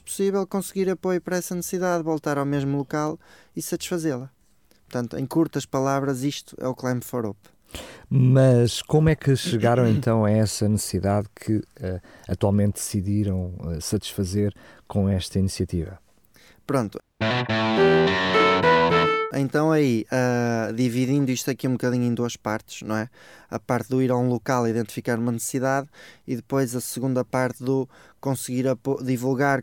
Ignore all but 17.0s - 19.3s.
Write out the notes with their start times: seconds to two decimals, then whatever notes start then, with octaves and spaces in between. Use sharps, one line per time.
17.21 A2
17.30 B2
17.49 A2
17.78 E2 G4
18.07 F#2
18.34 A4
18.63 E2 B4
18.91 E2 A4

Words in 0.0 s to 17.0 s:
possível, conseguir apoio para essa necessidade, voltar ao mesmo local e satisfazê-la. Portanto, em curtas palavras, isto é o Climb for Hope. Mas como é que chegaram então a essa necessidade que uh, atualmente decidiram uh, satisfazer com esta iniciativa? Pronto,